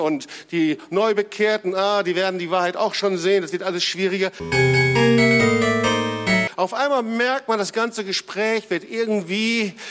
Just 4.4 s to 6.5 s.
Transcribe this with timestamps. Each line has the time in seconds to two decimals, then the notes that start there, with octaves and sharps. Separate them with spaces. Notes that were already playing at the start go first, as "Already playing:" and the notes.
Already playing: E2
4.52 C3 F#5 G#5
4.74 F#5 G#5
4.95 A#3 G#5 A#5
5.18 E5 F#5
5.31 F#5
5.40 A2 D#5 F5
5.62 D5 E5
5.84 D#4 C5 D5
6.27 F#3 E5 F#5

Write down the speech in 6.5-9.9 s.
Auf einmal merkt man, das ganze Gespräch wird irgendwie